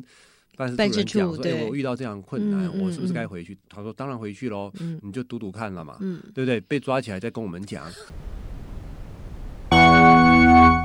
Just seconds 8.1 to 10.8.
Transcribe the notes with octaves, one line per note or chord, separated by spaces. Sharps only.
E2 F#5 C#6 C#7